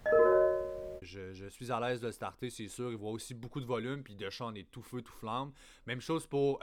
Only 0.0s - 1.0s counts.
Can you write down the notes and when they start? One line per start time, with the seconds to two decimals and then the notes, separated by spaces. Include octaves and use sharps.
0.06 D#5
0.12 A#4
0.19 F#4
0.26 C#5
0.32 D#5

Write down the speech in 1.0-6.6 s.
je, suis à l'aise de starter, c'est sûr. Il voit aussi beaucoup de volume, puis Deshaun est tout feu, tout flamme. Même chose pour